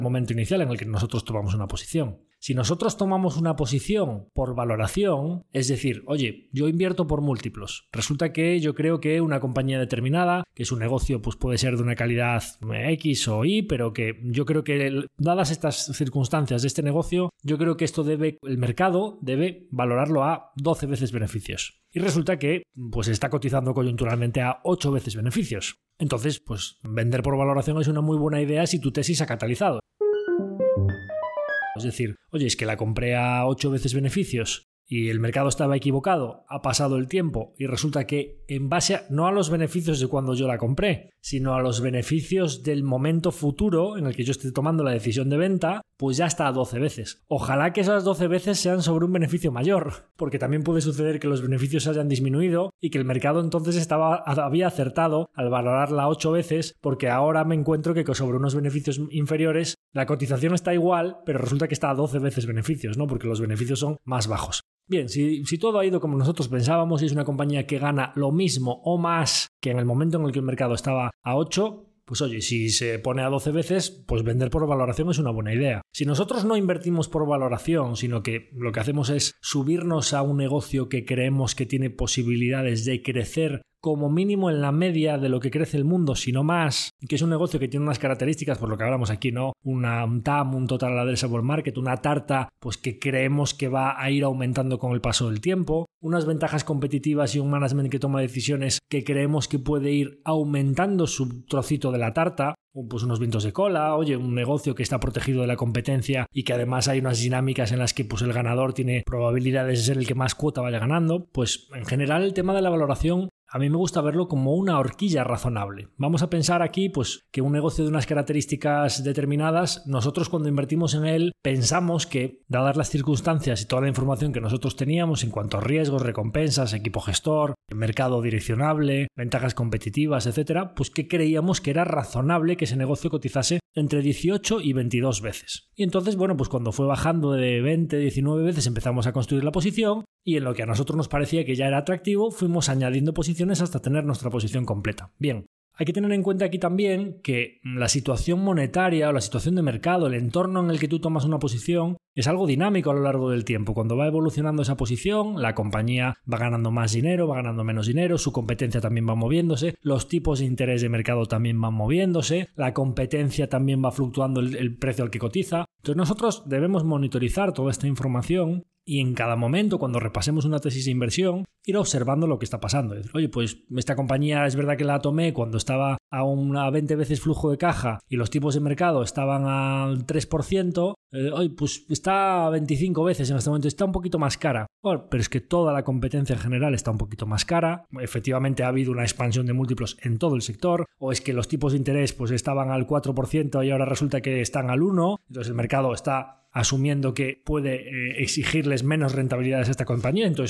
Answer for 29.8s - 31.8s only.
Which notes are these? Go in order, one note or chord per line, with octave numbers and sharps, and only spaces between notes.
G#4
F#6
F4
G3
C5
G2
A6
D#5
B5
D5
G#6
G5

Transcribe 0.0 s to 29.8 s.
momento inicial en el que nosotros tomamos una posición. Si nosotros tomamos una posición por valoración, es decir, oye, yo invierto por múltiplos. Resulta que yo creo que una compañía determinada, que su negocio pues puede ser de una calidad X o Y, pero que yo creo que dadas estas circunstancias de este negocio, yo creo que esto debe el mercado debe valorarlo a 12 veces beneficios. Y resulta que pues está cotizando coyunturalmente a 8 veces beneficios. Entonces, pues vender por valoración es una muy buena idea si tu tesis ha catalizado.